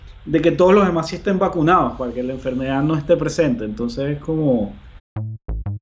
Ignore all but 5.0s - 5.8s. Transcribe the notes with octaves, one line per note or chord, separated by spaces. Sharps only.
A2
A1
G#2